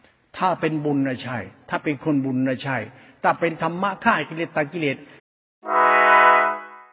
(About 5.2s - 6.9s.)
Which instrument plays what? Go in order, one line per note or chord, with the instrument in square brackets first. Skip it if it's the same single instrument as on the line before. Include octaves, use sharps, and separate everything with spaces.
[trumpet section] G#3 D#4 F#4 B4 E5